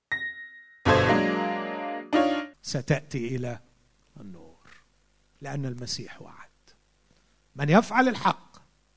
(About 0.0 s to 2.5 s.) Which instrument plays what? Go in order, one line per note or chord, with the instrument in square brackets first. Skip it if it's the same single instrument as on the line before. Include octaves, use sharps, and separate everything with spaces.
[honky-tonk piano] A#6
G1 G2 B2 A4 C5 G#6
F#3 G#3 A#3 D4
D4 D#4 F4 C#5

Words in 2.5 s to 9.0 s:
ستأتي إلى النور. لأن المسيح وعد. من يفعل الحق